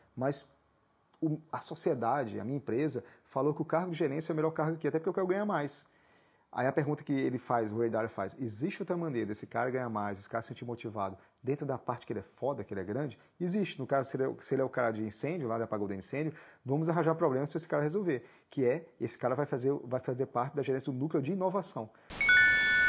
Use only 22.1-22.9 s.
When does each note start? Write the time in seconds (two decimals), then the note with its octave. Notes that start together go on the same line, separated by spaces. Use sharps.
22.21 C#7
22.29 F#6
22.37 A6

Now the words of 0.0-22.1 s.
mas a sociedade, a minha empresa, falou que o cargo de gerência é o melhor cargo aqui, até porque eu quero ganhar mais. Aí a pergunta que ele faz, o Dalio faz, existe outra maneira desse cara ganhar mais, esse cara se sentir motivado dentro da parte que ele é foda, que ele é grande? Existe. No caso, se ele, é, se ele é o cara de incêndio, lá da apagou do incêndio, vamos arranjar problemas para esse cara resolver, que é, esse cara vai fazer, vai fazer parte da gerência do núcleo de inovação.